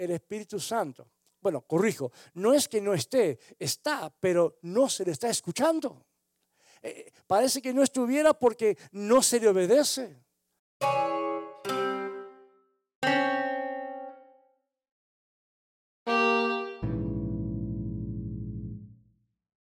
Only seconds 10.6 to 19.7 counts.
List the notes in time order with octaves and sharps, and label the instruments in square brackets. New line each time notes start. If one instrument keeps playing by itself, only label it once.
[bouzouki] E3 G#4 C#5 D5
G3 C4
[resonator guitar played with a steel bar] C4 C#4
[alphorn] A#3 [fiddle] G4
[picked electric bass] A#1 G#2 C#3 E3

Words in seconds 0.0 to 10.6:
el Espíritu Santo. Bueno, corrijo, no es que no esté, está, pero no se le está escuchando. Eh, parece que no estuviera porque no se le obedece.